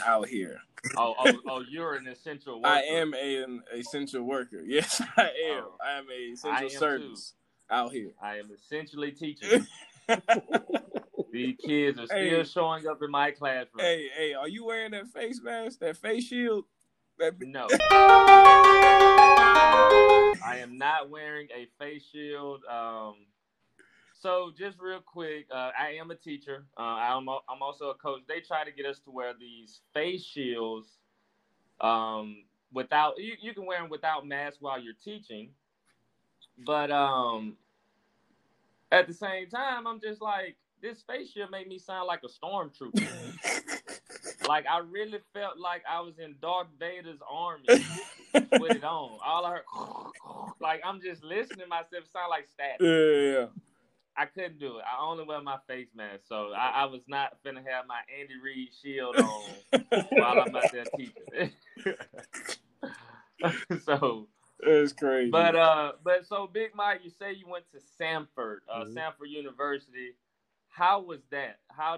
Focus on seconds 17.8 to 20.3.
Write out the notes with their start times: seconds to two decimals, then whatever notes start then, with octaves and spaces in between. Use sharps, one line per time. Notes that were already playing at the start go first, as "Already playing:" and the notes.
Already playing: D#5
17.91 G4
18.09 A#4
18.27 G4
18.45 C#5
18.64 G4
18.82 C#5
19.00 G4
19.18 G#5
19.37 A#3
19.55 D#4
19.72 C5
19.90 G#4
20.09 G#4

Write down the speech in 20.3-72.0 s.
I am not wearing a face shield. Um, so just real quick, uh, I am a teacher. Uh, I'm a, I'm also a coach. They try to get us to wear these face shields um, without you, you can wear them without mask while you're teaching, but um, at the same time, I'm just like this face shield made me sound like a stormtrooper. like I really felt like I was in Darth Vader's army with it on. All I heard, like I'm just listening to myself sound like static. Yeah, yeah. I couldn't do it. I only wear my face mask, so I, I was not gonna have my Andy Reid shield on while I'm out there teaching. so it's crazy. But uh, but so Big Mike, you say you went to Samford, uh, mm-hmm. Samford University how was that? How